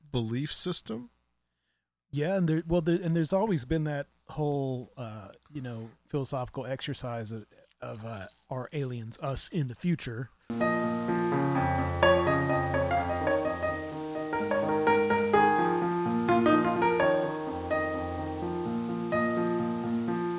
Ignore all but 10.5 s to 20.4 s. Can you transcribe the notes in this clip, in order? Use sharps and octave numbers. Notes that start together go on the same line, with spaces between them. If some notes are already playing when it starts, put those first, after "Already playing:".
Already playing: A#2
F3 D#5
A#2
F3
C#3
F2
F2
F3 C#5
C#3 D#5
F2 D#5
F2 C#5
F5
F2
D#5
D#3
C#5
F2 D#5
D#5
D#3
D#3
D#3 D#5
A#4
G#2
C#5
D#3
A#4
G#2 A#4
G#2 A#4
D#3 G#4
F3
F3
A#2
A#2 F4
D#4
F3
F4
F3
A#4
D#3 C#5
D#3
F2
D#3 D#5
F2
D#3
F3
A#2
F3
A#2 D#5
F3
A#2
A#2
F3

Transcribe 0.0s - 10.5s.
belief system? Yeah, and there well, there, and there's always been that whole uh, you know philosophical exercise of, of uh, are aliens us in the future,